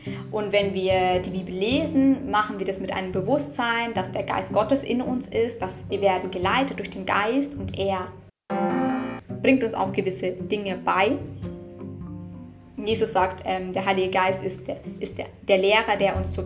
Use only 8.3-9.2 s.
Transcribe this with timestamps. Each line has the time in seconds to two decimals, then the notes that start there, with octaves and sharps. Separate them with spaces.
8.50 F3 G3
8.69 A#1 C4
8.89 A#1